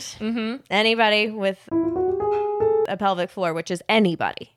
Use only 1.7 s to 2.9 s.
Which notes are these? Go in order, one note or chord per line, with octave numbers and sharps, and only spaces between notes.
E4
F4
F#4
G4
G#4
A4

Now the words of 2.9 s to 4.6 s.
a pelvic floor, which is anybody.